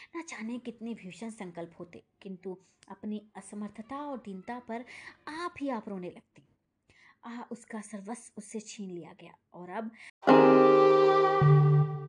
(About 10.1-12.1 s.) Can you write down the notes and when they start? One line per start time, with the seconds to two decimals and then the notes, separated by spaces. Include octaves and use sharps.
10.27 D#3 C4 G4 G#4
11.41 D3